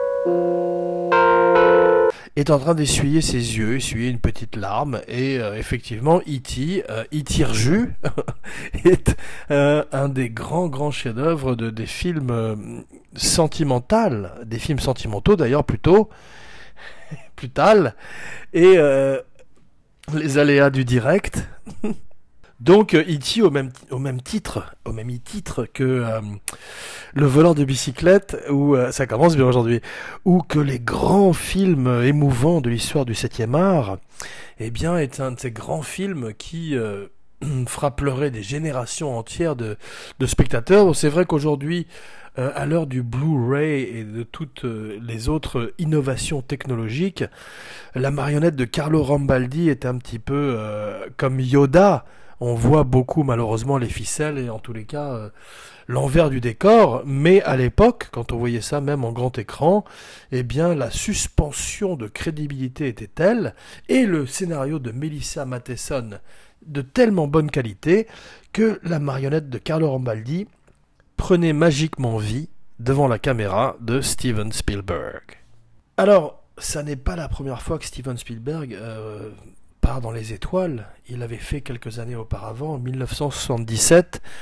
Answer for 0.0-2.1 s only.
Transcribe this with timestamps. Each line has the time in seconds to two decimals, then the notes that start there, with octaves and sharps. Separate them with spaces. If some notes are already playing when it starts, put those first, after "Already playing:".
Already playing: B4 C#5
0.26 F3
1.12 A#4 C5
1.55 A4 B4